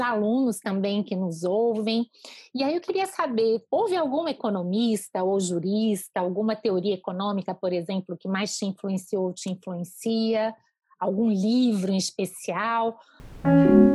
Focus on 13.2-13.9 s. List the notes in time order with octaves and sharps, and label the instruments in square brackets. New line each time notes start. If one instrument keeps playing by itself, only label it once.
[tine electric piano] E3 [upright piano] C#4
[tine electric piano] G#3 B3 D#4 F#4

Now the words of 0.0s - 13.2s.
alunos também que nos ouvem, e aí eu queria saber, houve algum economista ou jurista, alguma teoria econômica, por exemplo, que mais te influenciou ou te influencia? Algum livro em especial?